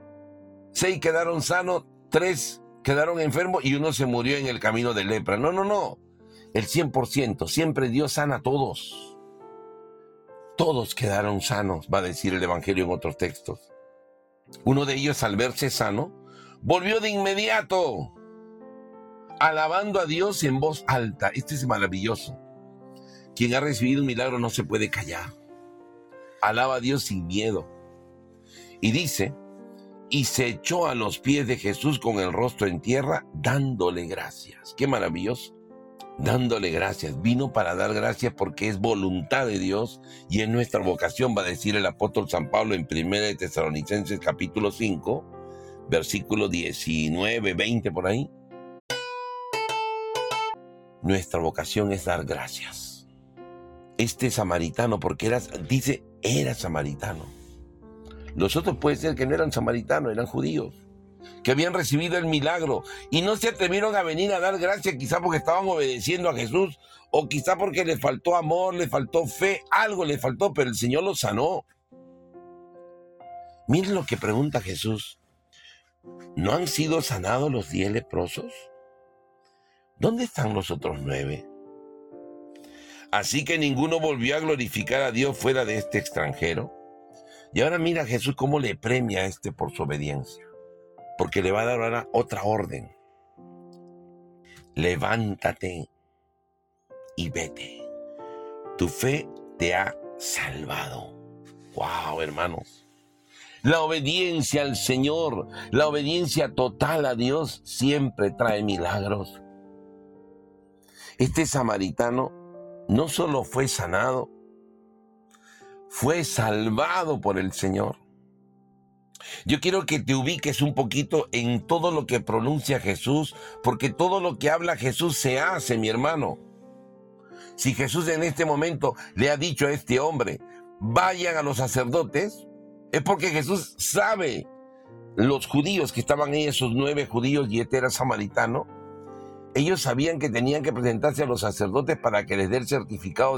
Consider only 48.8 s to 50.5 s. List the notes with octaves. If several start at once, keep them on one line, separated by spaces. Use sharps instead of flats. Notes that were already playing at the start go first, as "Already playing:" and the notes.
B4
A4
A4
B4
A4